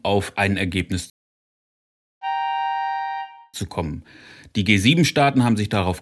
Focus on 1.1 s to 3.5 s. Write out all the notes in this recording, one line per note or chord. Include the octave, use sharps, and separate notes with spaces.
G5 A#5